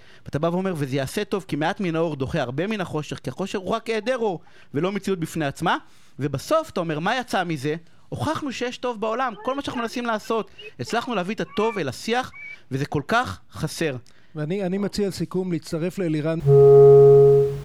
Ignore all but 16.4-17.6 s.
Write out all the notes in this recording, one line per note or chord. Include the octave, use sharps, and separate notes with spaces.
C#3